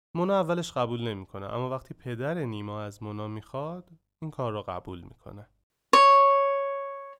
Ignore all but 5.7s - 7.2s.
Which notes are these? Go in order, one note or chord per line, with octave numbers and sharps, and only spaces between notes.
C#5